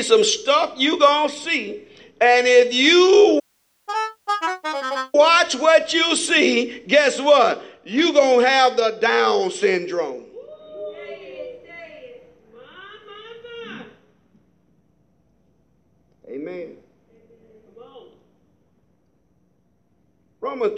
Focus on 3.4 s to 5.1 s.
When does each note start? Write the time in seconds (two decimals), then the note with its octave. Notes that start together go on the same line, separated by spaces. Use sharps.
3.89 G#4
3.93 A4
4.29 G#4
4.42 E4
4.46 F#4
4.64 D#4
4.73 C#4
4.82 C4
4.91 C#4
4.95 C4